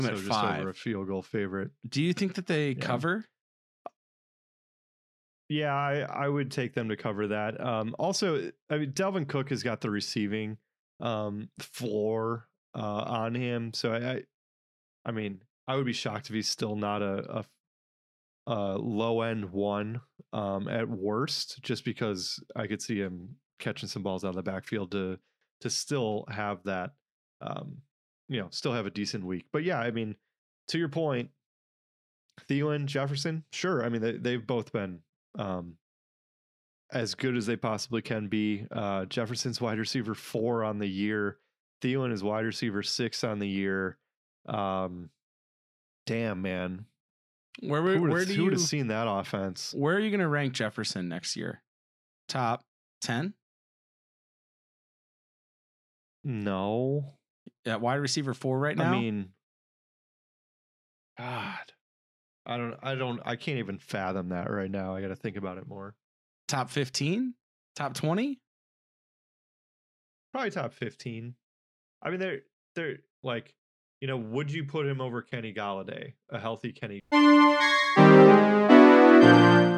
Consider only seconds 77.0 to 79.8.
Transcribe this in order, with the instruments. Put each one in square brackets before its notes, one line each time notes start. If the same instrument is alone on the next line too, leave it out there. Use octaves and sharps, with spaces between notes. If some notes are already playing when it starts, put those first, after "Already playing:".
[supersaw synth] D4 C6
C#6 G#6 A#6 C7
D#3 G3 C4 G4
G#3
B3 D4 E4 F#4
A#2 F3 D4 G6